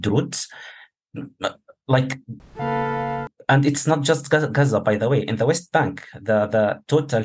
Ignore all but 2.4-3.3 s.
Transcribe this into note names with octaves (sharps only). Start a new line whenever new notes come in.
C#3 A#3 A4 B4 F5